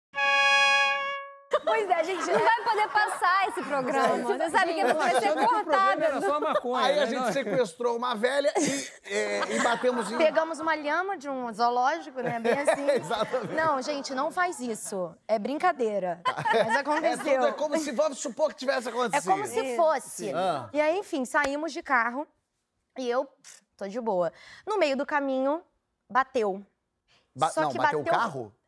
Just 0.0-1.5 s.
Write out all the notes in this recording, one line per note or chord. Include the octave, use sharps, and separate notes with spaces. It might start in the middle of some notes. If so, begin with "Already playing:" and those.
C#5 G#5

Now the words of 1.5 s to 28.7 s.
Pois é, a gente... Não vai poder passar esse programa. Você sabe que vai ser Achando que o problema era cortado. só maconha. Aí a né? gente Não. sequestrou uma velha e, é, e batemos em... Pegamos uma lhama de um zoológico, né? Bem assim. Exatamente. Não, gente, não faz isso. É brincadeira. Mas É, aconteceu. tudo, é como se, vamos supor que tivesse É acontecido. como se fosse. Ah. E aí, enfim, saímos de carro e eu tô de boa. No meio do caminho, bateu. Ba- Só não, que bateu o bateu- carro?